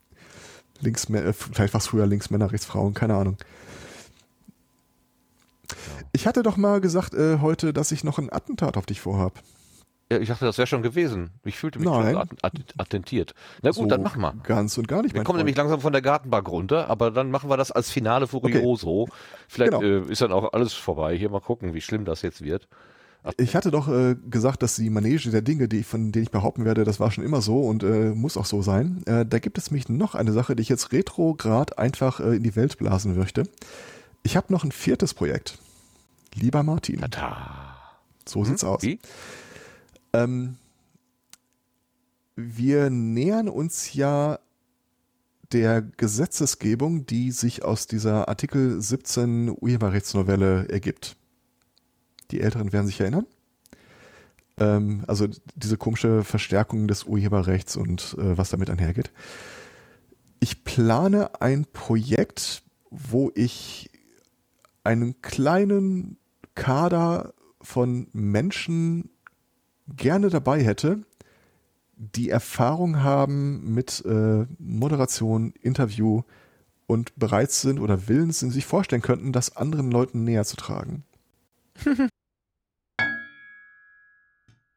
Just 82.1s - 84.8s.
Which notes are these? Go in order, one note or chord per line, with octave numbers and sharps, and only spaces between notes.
G#6 C#7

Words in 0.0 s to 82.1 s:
Links, äh, vielleicht war es früher Linksmänner, Rechtsfrauen, keine Ahnung. Ich hatte doch mal gesagt äh, heute, dass ich noch ein Attentat auf dich vorhab. Ja, ich dachte, das wäre schon gewesen. Ich fühlte mich Nein. schon att att attentiert. Na gut, So dann machen wir. Ganz und gar nicht. Wir kommen Freund. nämlich langsam von der Gartenbank runter, aber dann machen wir das als Finale Furioso. Vielleicht Genau. äh, ist dann auch alles vorbei. Hier mal gucken, wie schlimm das jetzt wird. Ich hatte doch äh, gesagt, dass die Manege der Dinge, die, von denen ich behaupten werde, das war schon immer so und äh, muss auch so sein. Äh, da gibt es mich noch eine Sache, die ich jetzt retrograd einfach äh, in die Welt blasen möchte. Ich habe noch ein viertes Projekt. Lieber Martin, Tata. so sieht's aus. Wie? Ähm, wir nähern uns ja der Gesetzesgebung, die sich aus dieser Artikel 17 Urheberrechtsnovelle ergibt. Die Älteren werden sich erinnern. Ähm, also diese komische Verstärkung des Urheberrechts und äh, was damit einhergeht. Ich plane ein Projekt, wo ich einen kleinen Kader von Menschen gerne dabei hätte, die Erfahrung haben mit äh, Moderation, Interview und bereit sind oder willens sind, sich vorstellen könnten, das anderen Leuten näher zu tragen.